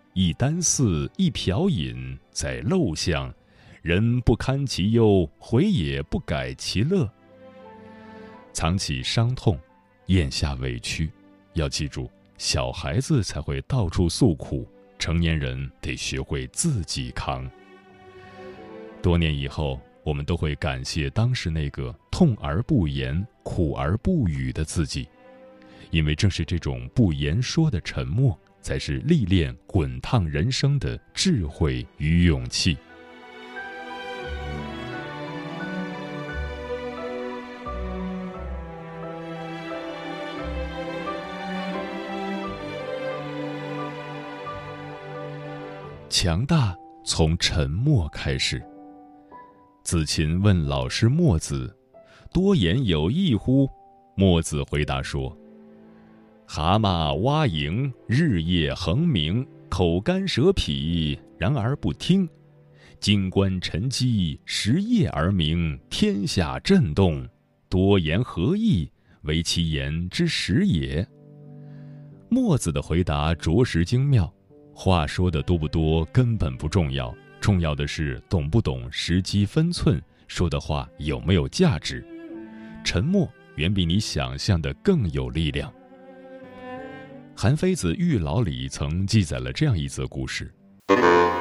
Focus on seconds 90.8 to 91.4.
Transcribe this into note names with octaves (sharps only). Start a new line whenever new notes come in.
G2
B2
F2